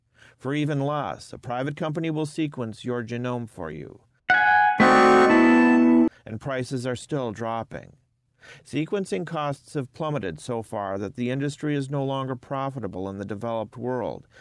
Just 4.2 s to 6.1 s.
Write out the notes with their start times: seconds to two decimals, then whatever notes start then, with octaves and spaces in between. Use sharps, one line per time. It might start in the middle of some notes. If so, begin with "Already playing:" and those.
4.30 F#5 G#5
4.80 A3 C4 D#4 F#4 D5 C#6
5.30 B3 E4 A5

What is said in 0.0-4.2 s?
For even less, a private company will sequence your genome for you,